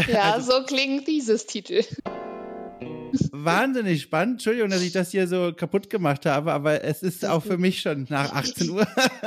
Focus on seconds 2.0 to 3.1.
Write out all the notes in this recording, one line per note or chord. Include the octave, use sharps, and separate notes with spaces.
F#3 G3 A3 B3 C#4 F4
B2 D#3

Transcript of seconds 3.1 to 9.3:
Wahnsinnig spannend. Entschuldigung, dass ich das hier so kaputt gemacht habe, aber es ist auch für mich schon nach 18 Uhr.